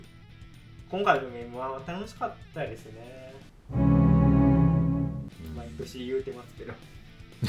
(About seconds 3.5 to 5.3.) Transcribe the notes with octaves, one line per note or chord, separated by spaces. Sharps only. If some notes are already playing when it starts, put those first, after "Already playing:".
C#2 C3 E3 C#4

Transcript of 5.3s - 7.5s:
うん。毎年言うてますけど